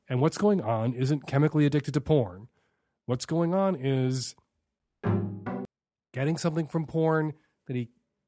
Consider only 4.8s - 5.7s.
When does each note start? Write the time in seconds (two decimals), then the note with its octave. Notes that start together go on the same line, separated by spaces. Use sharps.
5.04 G#2 C3 F3 G3 A#3 G#4
5.46 C3 F#3 G3 B3